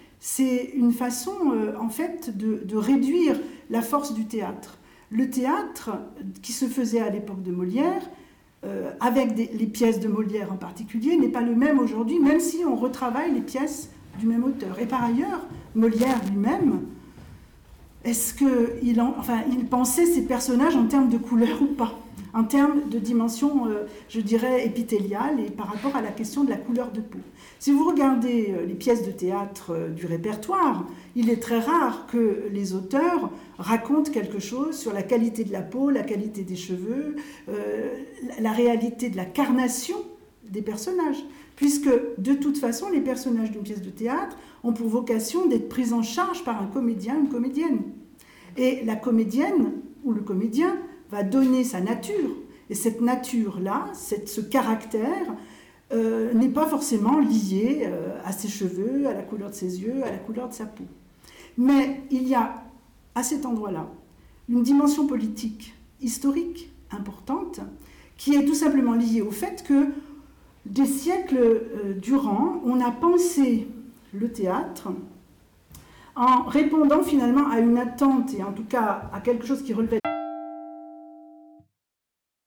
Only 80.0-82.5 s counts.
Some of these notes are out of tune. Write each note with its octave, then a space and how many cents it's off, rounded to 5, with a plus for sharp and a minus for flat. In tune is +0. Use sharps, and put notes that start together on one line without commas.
D#4 -20 E5 +45 G5 +10